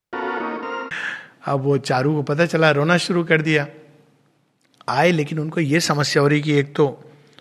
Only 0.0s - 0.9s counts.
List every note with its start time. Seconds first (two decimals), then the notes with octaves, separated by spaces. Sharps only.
0.13 B3 C#4 F4 F#4 A4 A#4
0.40 A#3 C#4 D#4
0.63 C4 A#4 F6